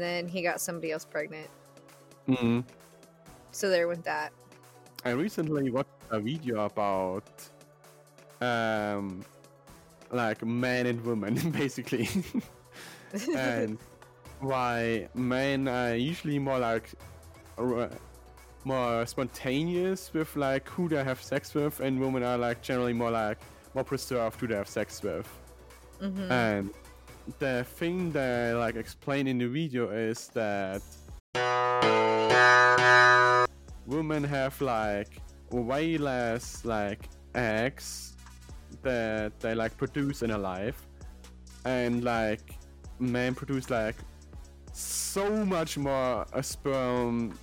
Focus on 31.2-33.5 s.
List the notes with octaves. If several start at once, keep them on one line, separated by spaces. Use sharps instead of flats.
B2
A2
B2
B2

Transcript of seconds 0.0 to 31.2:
then he got somebody else pregnant. mm So there went that. I recently watched a video about um like men and women basically. And why men are usually more like more spontaneous with like who they have sex with and women are like generally more like more preserved who they have sex with. Mhm. and the thing that like explained in the video is that